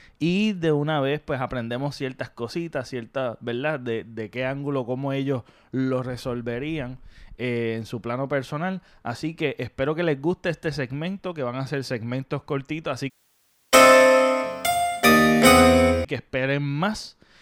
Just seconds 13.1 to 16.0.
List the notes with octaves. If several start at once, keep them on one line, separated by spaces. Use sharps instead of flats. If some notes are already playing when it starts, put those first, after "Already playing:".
C4 D4 A4 C5 D#5 E5
F5
D#2 D5 D#6
E2 C4 F#5 D#6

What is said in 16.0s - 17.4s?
que esperen más.